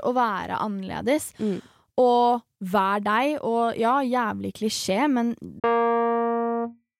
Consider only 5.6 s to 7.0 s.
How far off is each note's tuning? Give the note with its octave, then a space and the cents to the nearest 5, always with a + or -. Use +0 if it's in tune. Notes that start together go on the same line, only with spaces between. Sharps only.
A#3 +0 A#5 +0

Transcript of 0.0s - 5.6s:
å være annerledes. Mm. Og vær deg. Og ja, jævlig klisjé, men